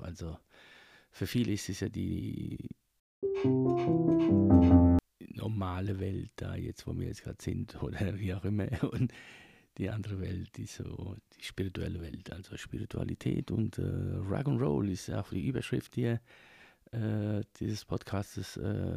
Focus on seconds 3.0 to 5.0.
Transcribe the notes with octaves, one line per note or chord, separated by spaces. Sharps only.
G4
C3
F4
E3
E4
G2
F2
F2